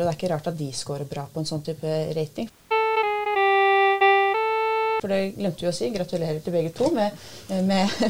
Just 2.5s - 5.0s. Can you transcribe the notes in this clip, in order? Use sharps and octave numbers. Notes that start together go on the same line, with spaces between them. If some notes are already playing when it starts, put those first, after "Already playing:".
A4
A4
G#4
G#4
G4
G4
A4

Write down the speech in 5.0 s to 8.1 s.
For det glemte vi å si. Gratulerer til begge to med, med,